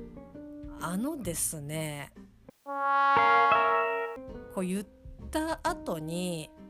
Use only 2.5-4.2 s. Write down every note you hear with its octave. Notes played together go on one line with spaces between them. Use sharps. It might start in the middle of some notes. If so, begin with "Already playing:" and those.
C#4
A#4 F5
A#4 E5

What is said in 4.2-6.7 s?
こう言った後に